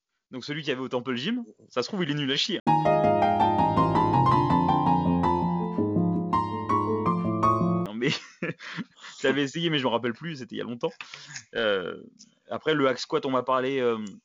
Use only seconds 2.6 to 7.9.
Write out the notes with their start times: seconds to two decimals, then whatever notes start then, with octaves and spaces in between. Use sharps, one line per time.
2.67 D#3 G#5 A#5
2.85 G#3 D#5 F5
3.04 G#2 D#5 F5
3.22 G#3 F5 G5
3.40 G#2 G5 A5
3.58 A1 G#5 A#5
3.77 A1 A#5 C6
3.95 G#2 A5 B5
4.13 F1 G#5 A#5
4.26 C6
4.31 D3 A5 B5
4.50 F2 A5 B5
4.68 D3 G5 A5
4.86 F2 G#5 A#5
5.05 F2
5.23 F3 A5 B5
5.42 F3
5.59 A3
5.78 G#2
5.96 F3
6.15 G#2
6.32 G#2 A#5 C6
6.51 A3
6.69 G#2 B5 C#6
6.87 A3
7.06 F3 C6 D6
7.24 A2
7.43 A2 C#6 D#6
7.61 F3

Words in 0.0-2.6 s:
donc celui qui avait au Temple Gym, ça se trouve il est nul à chier,